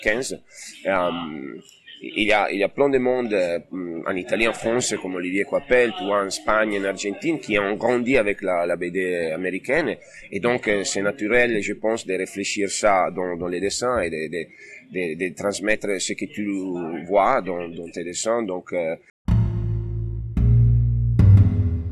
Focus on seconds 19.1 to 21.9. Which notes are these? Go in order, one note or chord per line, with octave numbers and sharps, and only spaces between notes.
A1 F4
A#1
G2 D4
E2